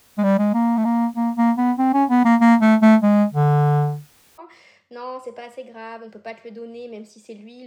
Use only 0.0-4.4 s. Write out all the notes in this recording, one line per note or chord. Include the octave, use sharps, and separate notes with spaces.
G#3
G3
G#3
A#3
A3
A#3
A#3
A#3
B3
C4
C#4
B3
A#3
A#3
A3
A3
G#3
D3